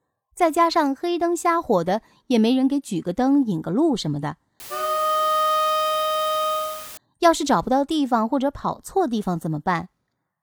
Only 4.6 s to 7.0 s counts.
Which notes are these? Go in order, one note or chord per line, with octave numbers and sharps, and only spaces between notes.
F#4 D#5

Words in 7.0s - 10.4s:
要是找不到地方或者跑错地方怎么办？